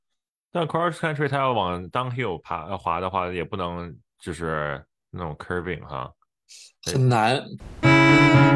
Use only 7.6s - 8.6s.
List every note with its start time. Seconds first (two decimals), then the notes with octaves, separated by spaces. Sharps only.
7.84 C#3 E4
8.09 D3
8.34 C#3